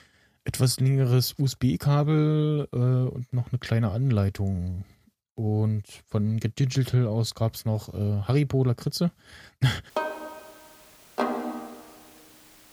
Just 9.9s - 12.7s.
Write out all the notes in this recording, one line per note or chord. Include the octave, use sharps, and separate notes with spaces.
D#4
D#3 A#3 B3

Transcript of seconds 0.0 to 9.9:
etwas längeres USB-Kabel äh, und noch eine kleine Anleitung. Und von Get Digital aus gab es noch äh, Haribo Lakritze.